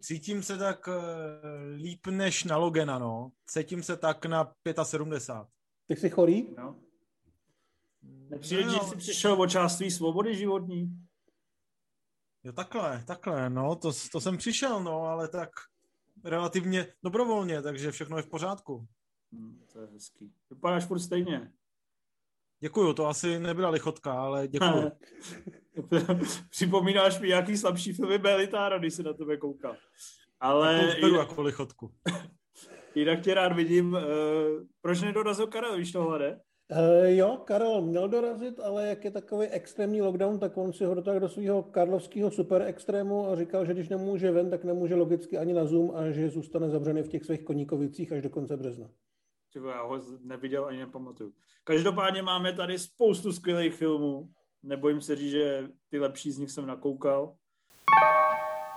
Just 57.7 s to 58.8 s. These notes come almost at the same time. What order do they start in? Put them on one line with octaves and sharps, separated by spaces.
C#6 A5 G5 D#5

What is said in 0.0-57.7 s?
Cítím se tak uh, líp než na Logena, no. Cítím se tak na 75. Ty jsi chorý? No. Nepřijde, no, že jsi přišel o část svý svobody životní? Jo, takhle, takhle, no, to, to jsem přišel, no, ale tak relativně dobrovolně, takže všechno je v pořádku. Hmm, to je hezký. Vypadáš furt stejně. Děkuju, to asi nebyla lichotka, ale děkuju. Připomínáš mi, jaký slabší filmy Belitára, když se na tebe koukal. Ale... To jinak... jako lichotku. jinak tě rád vidím. Uh, proč nedorazil Karel, víš tohle, ne? Uh, jo, Karel měl dorazit, ale jak je takový extrémní lockdown, tak on si ho dotáhl do svého karlovského super extrému a říkal, že když nemůže ven, tak nemůže logicky ani na Zoom a že zůstane zavřený v těch svých koníkovicích až do konce března. Tyvo, já ho neviděl ani nepamatuju. Každopádně máme tady spoustu skvělých filmů. Nebojím se říct, že ty lepší z nich jsem nakoukal.